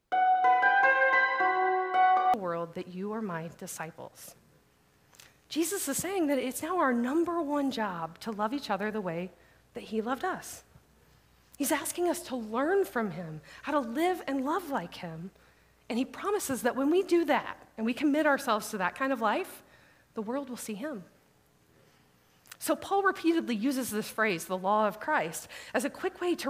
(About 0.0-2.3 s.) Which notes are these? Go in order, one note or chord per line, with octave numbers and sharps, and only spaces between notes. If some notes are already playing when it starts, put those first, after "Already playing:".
F#5
B4
G5
C5
B5
F#4
F#5
D6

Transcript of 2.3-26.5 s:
world that you are my disciples. Jesus is saying that it's now our number one job to love each other the way that he loved us. He's asking us to learn from him how to live and love like him. And he promises that when we do that and we commit ourselves to that kind of life, the world will see him. So, Paul repeatedly uses this phrase, the law of Christ, as a quick way to